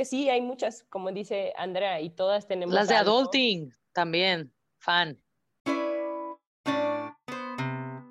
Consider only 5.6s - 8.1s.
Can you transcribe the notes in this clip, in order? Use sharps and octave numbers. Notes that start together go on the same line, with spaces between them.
C#4 E4 B4 D5
A2 C#4 D4 D5
B3 C5
C3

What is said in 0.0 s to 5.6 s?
sí, hay muchas, como dice Andrea, y todas tenemos. Las de Adulting también, fan.